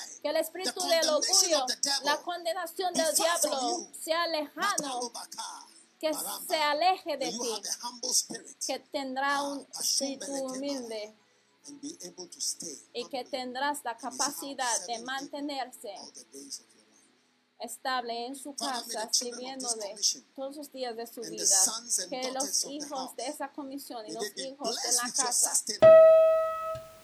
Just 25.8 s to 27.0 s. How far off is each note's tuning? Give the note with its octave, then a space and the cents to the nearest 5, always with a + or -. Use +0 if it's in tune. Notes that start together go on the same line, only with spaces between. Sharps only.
E5 -45